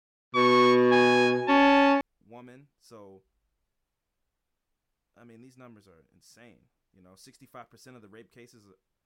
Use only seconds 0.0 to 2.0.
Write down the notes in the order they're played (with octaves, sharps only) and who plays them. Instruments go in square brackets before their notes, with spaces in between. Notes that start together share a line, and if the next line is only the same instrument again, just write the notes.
[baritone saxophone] B2 [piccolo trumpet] C#6
[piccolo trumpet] G#5
[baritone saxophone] C#4 [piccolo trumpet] A5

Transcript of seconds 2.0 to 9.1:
woman. So, I mean, these numbers are insane. You know, 65% of the rape cases